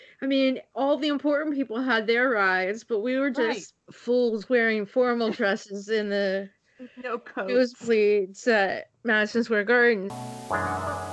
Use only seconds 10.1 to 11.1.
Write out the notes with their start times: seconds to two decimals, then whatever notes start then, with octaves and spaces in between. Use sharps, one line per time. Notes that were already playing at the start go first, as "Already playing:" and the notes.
Already playing: B2 A3 C#4
10.51 F#2 E3 G#3 D4
10.67 F#5
10.77 E5
10.87 D4 D5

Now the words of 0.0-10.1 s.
I mean, all the important people had their rides, but we were Right. just fools wearing formal dresses in the no coat. nosebleeds at Madison Square Garden.